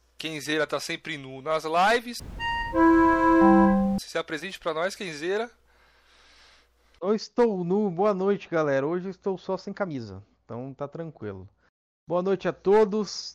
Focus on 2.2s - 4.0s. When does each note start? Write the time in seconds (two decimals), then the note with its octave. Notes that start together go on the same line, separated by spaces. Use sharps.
2.39 A#5
2.74 E4 C5
3.41 G3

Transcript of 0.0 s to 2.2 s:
Kenzeira tá sempre nu nas lives.